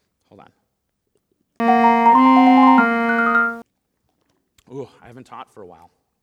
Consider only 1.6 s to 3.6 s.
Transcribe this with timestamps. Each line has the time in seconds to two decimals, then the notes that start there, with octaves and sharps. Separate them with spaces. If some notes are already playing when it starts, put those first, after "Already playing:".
Already playing: A#3
1.68 F#5
1.84 A#5
2.06 A#5
2.15 C4 C6
2.25 A#5
2.37 F#5
2.47 F#5
2.57 G#5
2.63 C6
2.67 A#5
2.78 A#3 F6
3.09 F#6
3.19 F6
3.26 D#6
3.35 F6